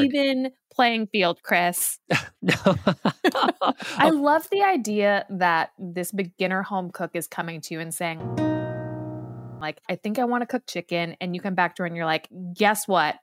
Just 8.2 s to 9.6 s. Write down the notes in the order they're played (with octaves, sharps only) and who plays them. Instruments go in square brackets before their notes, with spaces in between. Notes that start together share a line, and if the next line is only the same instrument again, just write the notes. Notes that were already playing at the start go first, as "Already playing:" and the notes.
Already playing: [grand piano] B1 A2 F#3 A#3
[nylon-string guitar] D#4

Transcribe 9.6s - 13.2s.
like, I think I want to cook chicken. And you come back to her and you're like, guess what?